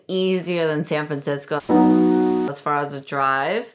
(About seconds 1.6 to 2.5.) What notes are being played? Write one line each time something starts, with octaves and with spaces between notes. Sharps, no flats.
F#3 B3 D#4 F#4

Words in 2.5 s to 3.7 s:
as far as a drive.